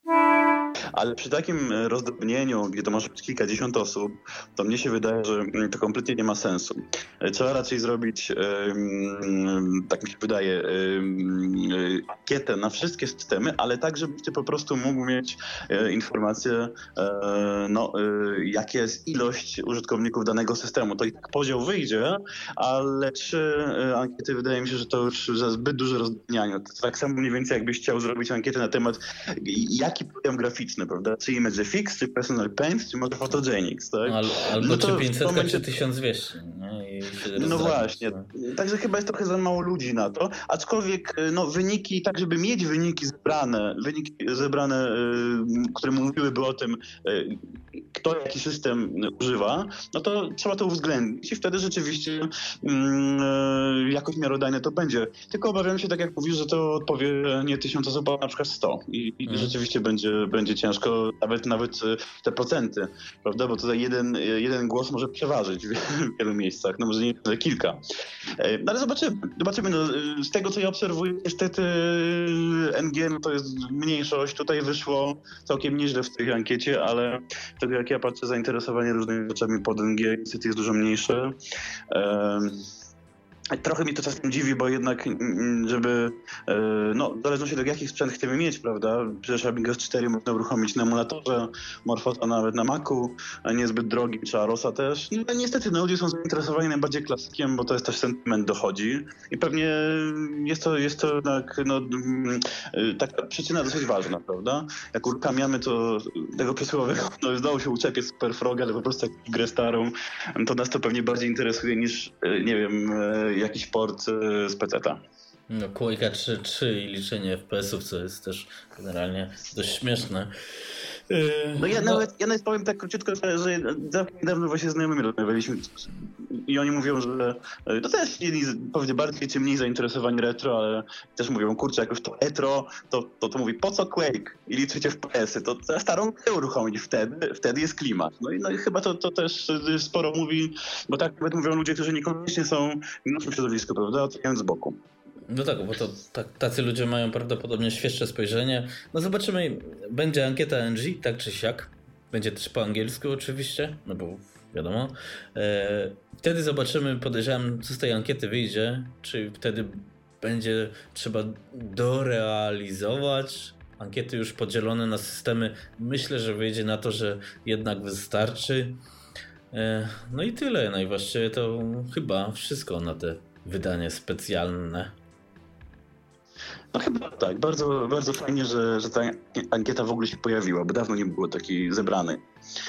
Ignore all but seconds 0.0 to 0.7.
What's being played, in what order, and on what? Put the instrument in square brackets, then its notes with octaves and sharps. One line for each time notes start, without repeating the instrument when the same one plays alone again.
[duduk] D4 [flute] E4